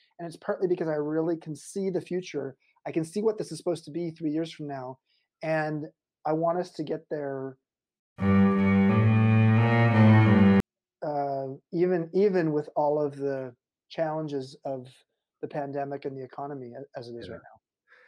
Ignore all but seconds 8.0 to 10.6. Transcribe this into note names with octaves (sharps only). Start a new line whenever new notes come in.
G2
G2
A2
A#2
A2
G2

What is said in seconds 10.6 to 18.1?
uh, even even with all of the challenges of the pandemic and the economy as it is Yeah. right now